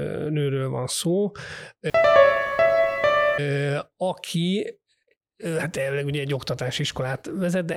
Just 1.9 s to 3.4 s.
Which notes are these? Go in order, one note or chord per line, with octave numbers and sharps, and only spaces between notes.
E5
D5
C#5
E5
D5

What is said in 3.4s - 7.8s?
aki hát elvileg ugye egy oktatási iskolát vezet, de